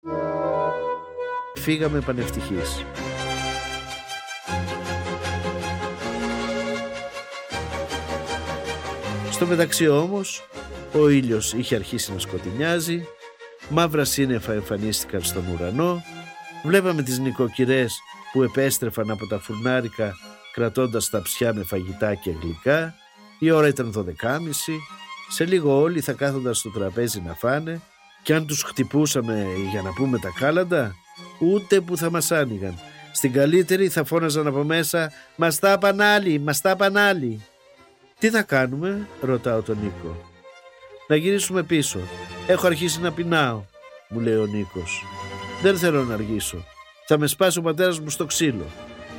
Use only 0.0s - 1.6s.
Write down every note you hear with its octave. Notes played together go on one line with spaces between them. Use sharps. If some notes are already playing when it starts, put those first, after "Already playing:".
E2 D#3 E4
C5
B4
B4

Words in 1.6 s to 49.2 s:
φύγαμε πανευτυχείς. Στο μεταξύ όμως ο ήλιος είχε αρχίσει να σκοτεινιάζει Μαύρα σύννεφα εμφανίστηκαν στον ουρανό. Βλέπαμε τις νοικοκυρές που επέστρεφαν από τα φουρνάρικα κρατώντας τα ψιά με φαγητά και γλυκά. Η ώρα ήταν δωδεκάμιση. Σε λίγο όλοι θα κάθονταν στο τραπέζι να φάνε και αν τους χτυπούσαμε για να πούμε τα κάλαντα ούτε που θα μας άνοιγαν. Στην καλύτερη θα φώναζαν από μέσα «Μας τα άλλοι, μας τα άλλοι». «Τι θα κάνουμε» ρωτάω τον Νίκο. «Να γυρίσουμε πίσω. Έχω αρχίσει να πεινάω, μου λέει ο Νίκος. Δεν θέλω να αργήσω. Θα με σπάσει ο πατέρας μου στο ξύλο.